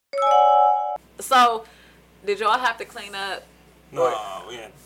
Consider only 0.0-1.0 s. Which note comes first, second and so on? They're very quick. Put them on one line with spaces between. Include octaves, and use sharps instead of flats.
C#5 E6 G#5 D5 F#5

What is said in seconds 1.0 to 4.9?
So did y'all have to clean up? No, we had